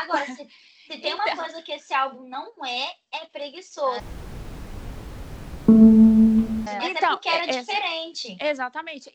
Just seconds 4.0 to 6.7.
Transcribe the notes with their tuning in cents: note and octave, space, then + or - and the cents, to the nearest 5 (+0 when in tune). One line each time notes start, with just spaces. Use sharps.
A3 +5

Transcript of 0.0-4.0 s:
agora. Se se tem uma então... coisa que esse álbum não é, é preguiçoso.